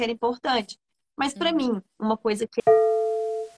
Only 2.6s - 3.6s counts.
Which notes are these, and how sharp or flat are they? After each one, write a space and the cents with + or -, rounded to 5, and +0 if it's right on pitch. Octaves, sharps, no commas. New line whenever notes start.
A4 +0 F5 -35